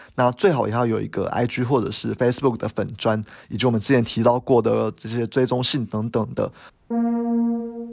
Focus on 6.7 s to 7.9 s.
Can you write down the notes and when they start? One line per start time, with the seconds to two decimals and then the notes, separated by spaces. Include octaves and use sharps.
6.90 A#3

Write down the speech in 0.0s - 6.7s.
那最好也要有一个 IG 或者是 Facebook 的粉砖，以及我们之前提到过的这些追踪性等等的。